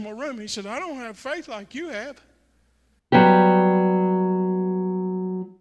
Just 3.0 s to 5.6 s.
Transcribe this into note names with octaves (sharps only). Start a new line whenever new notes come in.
F#3 G3 B3 G4